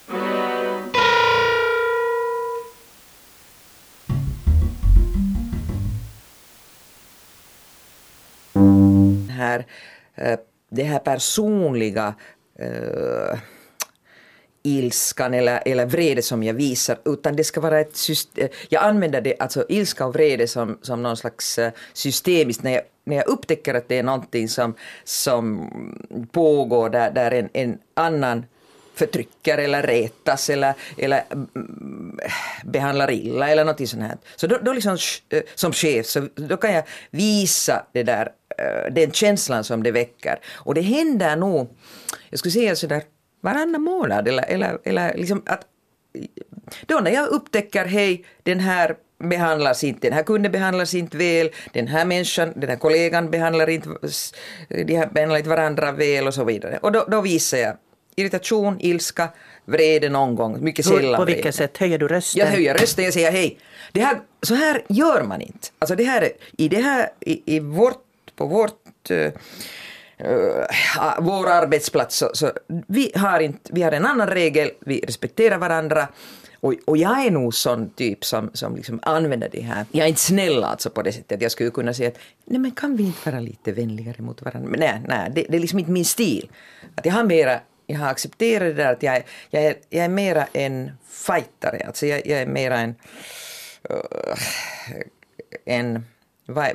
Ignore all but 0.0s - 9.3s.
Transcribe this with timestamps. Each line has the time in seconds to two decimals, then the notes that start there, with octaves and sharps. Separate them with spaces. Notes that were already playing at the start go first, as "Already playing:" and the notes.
0.12 F#3 G3 B3 D#4 B4
0.95 A#4 B4
4.09 C#3
4.26 F4
4.47 D#2
4.62 B3
4.83 F#1
4.96 F4
5.14 G3
5.35 A#3
5.53 E2
5.69 G1
5.84 A1
8.56 G2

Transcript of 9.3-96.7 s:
här, eh, det här personliga uh, ilskan eller, eller vrede som jag visar, utan det ska vara ett system. Jag använder det, alltså ilska och vrede som, som någon slags eh, systemiskt, när jag, när jag upptäcker att det är någonting som, som pågår där, där en, en annan förtrycker eller retas eller, eller mm, behandlar illa eller något sånt här. Så då, då liksom, eh, som chef så då kan jag visa det där, eh, den känslan som det väcker. Och det händer nog, jag skulle säga sådär varannan månad eller, eller, eller liksom att då när jag upptäcker, hej, den här behandlas inte, den här kunden behandlas inte väl, den här människan, den här kollegan behandlar inte, de här behandlar inte varandra väl och så vidare. Och då, då visar jag irritation, ilska, vrede någon gång, mycket sällan På vilket vrede. sätt? Höjer du rösten? Jag höjer rösten, jag säger hej, det här, så här gör man inte. Alltså det här, i det här, i, i vårt, på vårt uh, vår arbetsplats så, så, vi, har inte, vi har en annan regel, vi respekterar varandra och, och jag är nog sån typ som, som liksom använder det här. Jag är inte snäll alltså på det sättet. Jag skulle kunna säga att nej men kan vi inte vara lite vänligare mot varandra? Men nej, nej det, det är liksom inte min stil. Att jag har mera jag har accepterat det där att jag, jag, är, jag är mera en fightare, alltså jag, jag är mera en, uh, en vad,